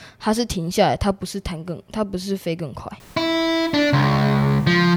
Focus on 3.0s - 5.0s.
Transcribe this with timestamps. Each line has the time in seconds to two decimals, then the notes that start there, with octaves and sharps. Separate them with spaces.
3.17 E4
3.74 D4
3.93 C#2
4.67 F3